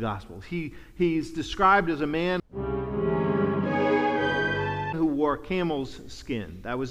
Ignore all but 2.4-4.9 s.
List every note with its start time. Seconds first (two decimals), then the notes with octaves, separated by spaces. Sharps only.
2.53 C2 C#3 G3
2.91 D2 G2 C3 E3 G#3 C#4
3.64 B3 D#4 G#4 C#5 G#5
4.18 G1 C#3 B4 G6
4.58 A5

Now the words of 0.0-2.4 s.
Gospels. He, he's described as a man